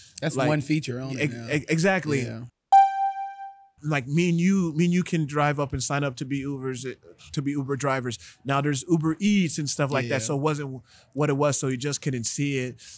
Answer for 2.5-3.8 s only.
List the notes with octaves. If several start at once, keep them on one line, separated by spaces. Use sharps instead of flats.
G5